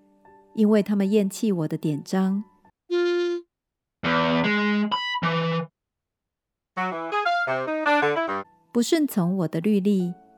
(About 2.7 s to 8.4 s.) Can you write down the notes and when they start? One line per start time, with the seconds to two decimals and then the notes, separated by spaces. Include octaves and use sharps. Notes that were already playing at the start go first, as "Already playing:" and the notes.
2.90 F4
4.04 E2
4.44 G#3
4.92 B5
5.23 E3
6.76 F#3
6.92 E3
7.11 G#4
7.25 F5
7.47 C3
7.67 D#4
7.86 D4
8.02 D3
8.16 E4
8.28 G2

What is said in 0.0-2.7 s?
因为他们厌弃我的典章，